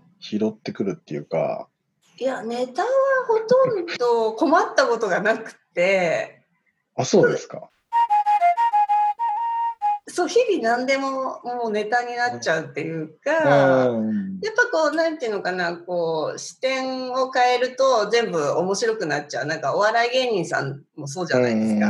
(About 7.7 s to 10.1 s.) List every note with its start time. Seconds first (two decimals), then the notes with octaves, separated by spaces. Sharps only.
7.93 A#5
8.10 G#5
8.25 G#5
8.40 F5
8.57 A#5
8.72 G#5
8.89 G#5
9.19 A#5
9.29 G#5
9.37 A#5
9.82 G#5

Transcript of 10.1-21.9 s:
そう、日々何でももうネタになっちゃうっていうか、うんやっぱこう、なんていうのかな、こう、視点を変えると全部面白くなっちゃう。なんかお笑い芸人さんもそうじゃないですか。